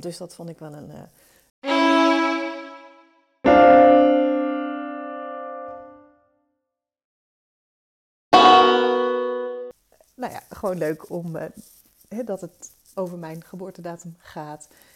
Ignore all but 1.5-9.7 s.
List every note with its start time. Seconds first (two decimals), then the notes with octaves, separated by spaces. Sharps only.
1.64 C#4 E4
3.44 C4 D4 F5
8.33 B3 F#4 A#4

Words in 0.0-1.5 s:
Dus dat vond ik wel een